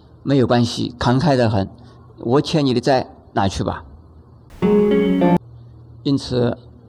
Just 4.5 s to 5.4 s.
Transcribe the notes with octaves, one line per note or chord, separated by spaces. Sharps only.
F#3 G#3
C#4
F3 D4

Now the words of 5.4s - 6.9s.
因此，